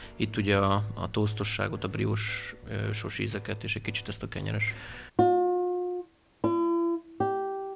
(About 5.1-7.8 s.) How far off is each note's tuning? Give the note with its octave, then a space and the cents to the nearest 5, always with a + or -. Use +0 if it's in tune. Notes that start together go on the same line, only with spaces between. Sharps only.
F4 +40
E4 +45
G4 -10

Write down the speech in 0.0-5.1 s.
Itt ugye a, a tóztosságot, a briós ízeket és egy kicsit ezt a kenyeres